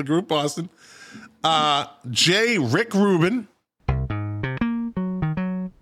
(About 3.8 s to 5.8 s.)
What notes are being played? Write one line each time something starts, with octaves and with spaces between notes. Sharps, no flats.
C2
G#2
C3
A#3
F#3
D#3
F#3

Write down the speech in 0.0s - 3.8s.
The group Boston. Uh, J. Rick Rubin,